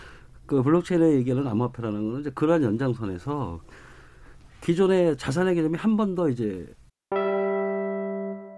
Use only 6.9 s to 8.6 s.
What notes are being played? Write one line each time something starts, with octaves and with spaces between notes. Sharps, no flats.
G3 E5